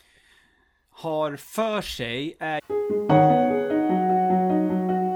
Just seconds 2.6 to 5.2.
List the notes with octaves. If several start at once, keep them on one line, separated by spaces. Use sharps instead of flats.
G#4
G#3
D#3 C#5 F#5
B3
G#4
D#4
F#3
F#4
F#3
D#4
F#3
F#4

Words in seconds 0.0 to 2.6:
Har för sig är